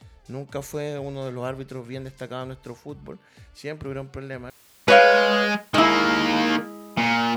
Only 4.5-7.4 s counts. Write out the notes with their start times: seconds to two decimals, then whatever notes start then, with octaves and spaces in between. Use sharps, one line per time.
4.88 G#3 B4 C#5 F5
5.74 D#3 G#3 A#3 E4
6.97 A#2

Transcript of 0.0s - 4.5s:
Nunca fue uno de los árbitros bien destacados en nuestro fútbol. Siempre hubiera un problema.